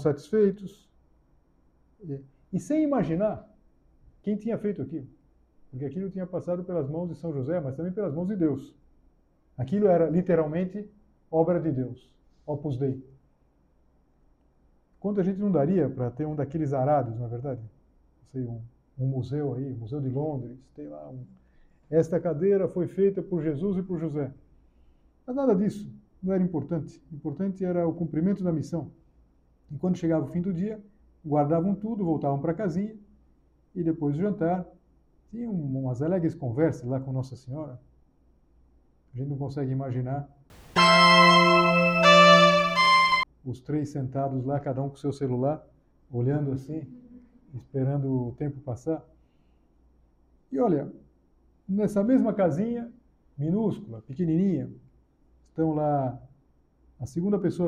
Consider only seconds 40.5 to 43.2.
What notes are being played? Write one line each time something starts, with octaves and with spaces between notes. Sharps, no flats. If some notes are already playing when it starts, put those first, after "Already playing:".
F3 E5 C6 E7
D5
C6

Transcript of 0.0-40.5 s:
satisfeitos. E, e sem imaginar quem tinha feito aquilo. Porque aquilo tinha passado pelas mãos de São José, mas também pelas mãos de Deus. Aquilo era literalmente obra de Deus. Opus Dei. Quanto a gente não daria para ter um daqueles arados, na é verdade? Não sei, um, um museu aí, Museu de Londres, tem lá um. Esta cadeira foi feita por Jesus e por José. Mas nada disso não era importante. O importante era o cumprimento da missão. E quando chegava o fim do dia, guardavam tudo, voltavam para a casinha e depois do jantar tinham umas alegres conversas lá com Nossa Senhora. A gente não consegue imaginar